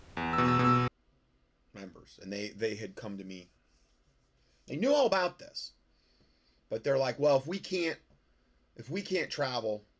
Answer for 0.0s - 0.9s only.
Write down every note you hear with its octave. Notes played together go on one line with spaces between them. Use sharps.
E2
E6
B2
E6
B2
E6